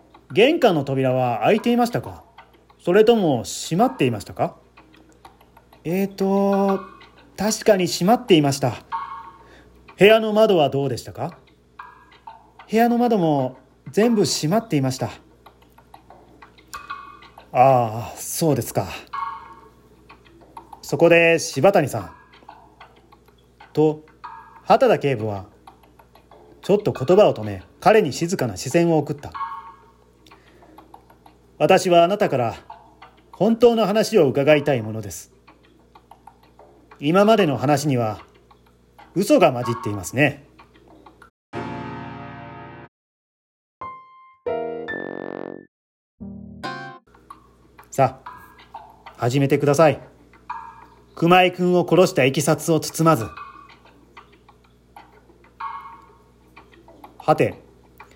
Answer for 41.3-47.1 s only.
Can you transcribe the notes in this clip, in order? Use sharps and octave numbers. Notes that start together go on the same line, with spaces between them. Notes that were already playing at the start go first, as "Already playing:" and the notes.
E2 A#2 C#3 F3
C6
E2 A#4 E5 F5
F#1 A6
D#2 A2 G3 A#3
C#3 C4 F4 F#4 G5